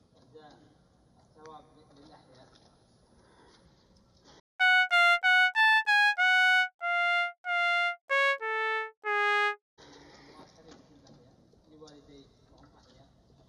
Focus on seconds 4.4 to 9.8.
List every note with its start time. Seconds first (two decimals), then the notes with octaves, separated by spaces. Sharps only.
4.60 F#5
4.92 F5
5.24 F#5
5.56 A5
5.88 G#5
6.19 F#5
6.83 F5
7.47 F5
8.11 C#5
8.42 A4
9.06 G#4